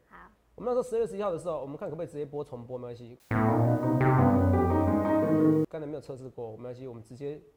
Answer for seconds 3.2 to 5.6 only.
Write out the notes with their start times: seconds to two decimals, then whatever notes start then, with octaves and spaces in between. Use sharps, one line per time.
3.31 A2 B3
3.48 A#2 D#4
3.65 B2 B3
3.83 C3 D#4
4.00 C3 G4
4.18 G2 B3
4.35 F#2 B3
4.53 F2 G4
4.70 F#2 D#4
4.87 G2 G#3
5.04 G#2 D#4
5.22 A2 D#3
5.40 D#3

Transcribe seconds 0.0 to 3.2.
好，我们那时候十二月十一号的时候，我们看可不可以直接播重播，没关系。